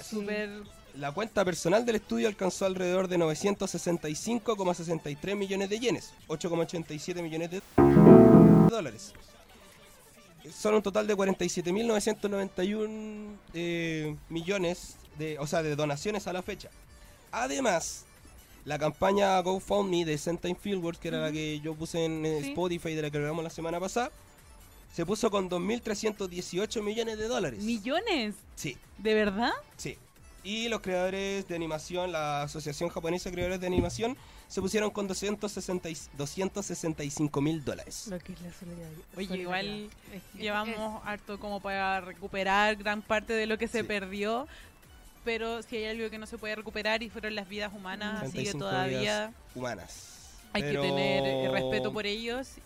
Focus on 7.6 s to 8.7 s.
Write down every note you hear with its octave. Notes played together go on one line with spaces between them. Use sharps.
C#2
E3 G#3
B2 F#3 A3 E4
C#2 E3 G#3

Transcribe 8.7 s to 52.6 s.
dólares. Son un total de 47.991 eh, millones de, o sea, de donaciones a la fecha. Además, la campaña GoFundMe de Sentai Fieldworks, que era la que yo puse en eh, Sí. Spotify de la que hablamos la semana pasada, se puso con 2.318 millones de dólares. millones. sí. ¿De verdad? Sí. Y los creadores de animación, la Asociación Japonesa de Creadores de Animación, se pusieron con 260 y- 265 mil dólares. Lo que es la solidaridad. Oye, igual llevamos harto como para recuperar gran parte de lo que se Sí. perdió. Pero si hay algo que no se puede recuperar y fueron las vidas humanas, así que 35 todavía vidas humanas. hay Pero- que tener eh, respeto por ellos.